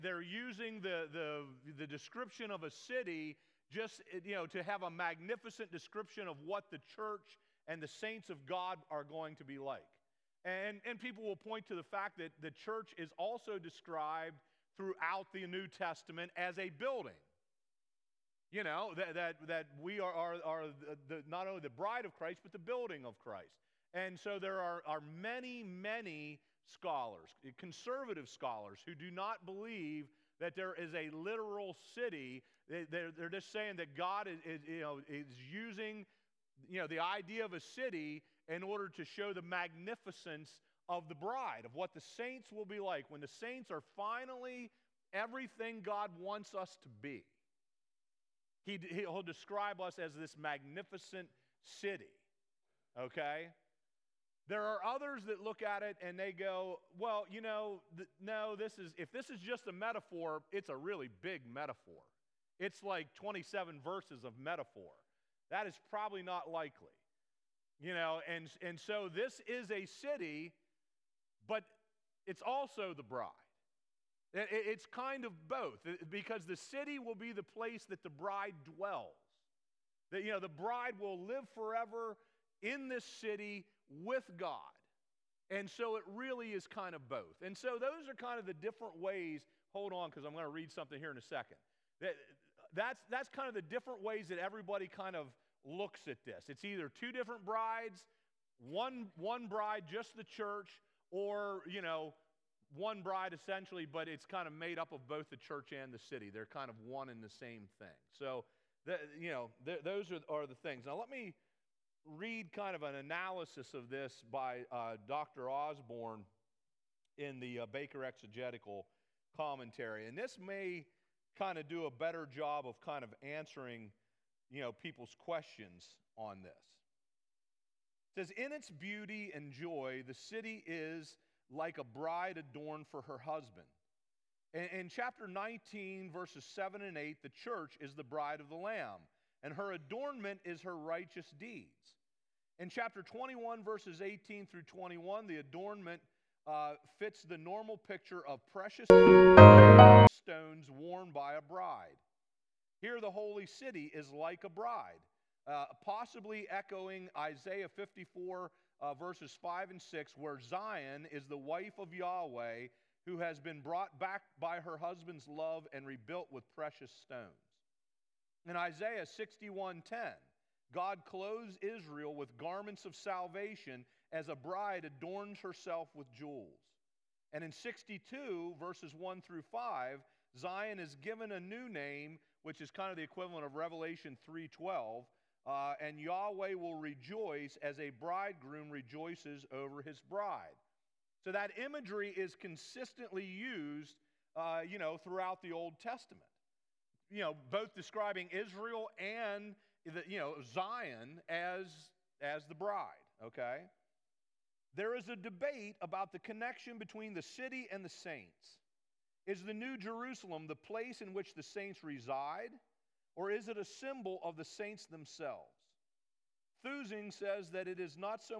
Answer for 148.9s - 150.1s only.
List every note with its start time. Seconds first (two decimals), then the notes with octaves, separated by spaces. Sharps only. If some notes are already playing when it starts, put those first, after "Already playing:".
Already playing: F#3 A#4 C#5
149.07 F#3
149.37 G#2 C5 D#5
149.58 C5 D#5
149.69 A#3
149.79 D#5 F#5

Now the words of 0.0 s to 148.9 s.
they're using the, the, the description of a city just, you know, to have a magnificent description of what the church and the saints of God are going to be like. And, and people will point to the fact that the church is also described throughout the New Testament as a building. You know, that, that, that we are, are, are the, the, not only the bride of Christ, but the building of Christ. And so there are, are many, many scholars, conservative scholars, who do not believe that there is a literal city. They're, they're just saying that God is, is, you know, is using you know, the idea of a city in order to show the magnificence of the bride, of what the saints will be like when the saints are finally everything God wants us to be. He, he'll describe us as this magnificent city. Okay? There are others that look at it and they go, well, you know, th- no, this is, if this is just a metaphor, it's a really big metaphor. It's like 27 verses of metaphor. That is probably not likely. You know, and, and so this is a city, but it's also the bride. It's kind of both uh, because the city will be the place that the bride dwells. That, you know, the bride will live forever in this city with God. And so it really is kind of both. And so those are kind of the different ways. Hold on, because I'm going to read something here in a second. That, that's, that's kind of the different ways that everybody kind of looks at this. It's either two different brides, one, one bride, just the church, or, you know, one bride essentially, but it's kind of made up of both the church and the city. They're kind of one and the same thing. So, the, you know, those are, are the things. Now, let me read kind of an analysis of this by uh, Dr. Osborne in the uh, Baker Exegetical Commentary. And this may kind of do a better job of kind of answering, you know, people's questions on this. It says, In its beauty and joy, the city is like a bride adorned for her husband. In, in chapter 19, verses 7 and 8, the church is the bride of the Lamb, and her adornment is her righteous deeds. In chapter 21, verses 18 through 21, the adornment uh, fits the normal picture of precious